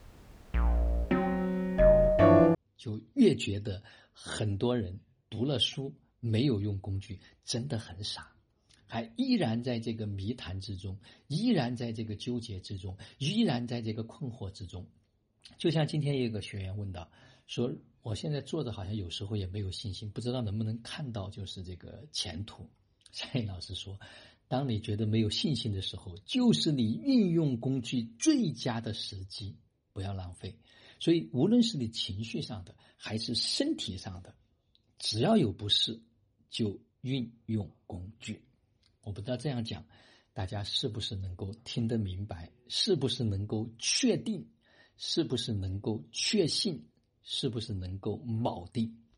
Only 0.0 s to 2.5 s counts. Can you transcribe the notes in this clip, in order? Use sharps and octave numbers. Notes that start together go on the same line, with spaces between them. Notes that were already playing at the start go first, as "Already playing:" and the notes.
A#1
F#3 C4
F1 D#5
G2 E3 F3 D4 C#5 E5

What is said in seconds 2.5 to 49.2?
就越觉得很多人读了书没有用工具，真的很傻，还依然在这个谜团之中，依然在这个纠结之中，依然在这个困惑之中。就像今天有个学员问到，说我现在做的好像有时候也没有信心，不知道能不能看到就是这个前途。蔡老师说，当你觉得没有信心的时候，就是你运用工具最佳的时机。不要浪费，所以无论是你情绪上的还是身体上的，只要有不适，就运用工具。我不知道这样讲，大家是不是能够听得明白？是不是能够确定？是不是能够确信？是不是能够铆定？